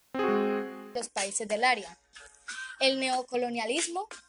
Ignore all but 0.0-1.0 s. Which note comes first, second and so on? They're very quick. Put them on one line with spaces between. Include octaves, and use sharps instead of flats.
C4 G#4 F#4 G#3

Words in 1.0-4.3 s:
los países del área. El neocolonialismo,